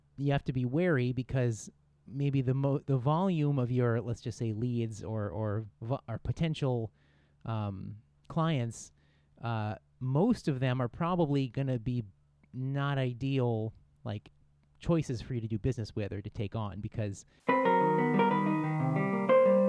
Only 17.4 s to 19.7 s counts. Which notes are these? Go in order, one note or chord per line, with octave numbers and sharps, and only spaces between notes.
C4 B4
F#3 A#4
D#3
B3
G3
A#4
D#3 B4
D#4
D#3
C3
G3
A#3
A#3 C5
G3